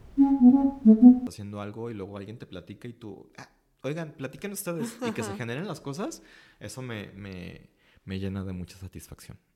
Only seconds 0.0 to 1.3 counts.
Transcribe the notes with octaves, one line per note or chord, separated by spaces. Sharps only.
C#4
B3
C#4
A3
B3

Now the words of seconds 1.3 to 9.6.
haciendo algo y luego alguien te platica y tú, ah, oigan, platiquen ustedes y que se generen las cosas. Eso me, me, me llena de mucha satisfacción.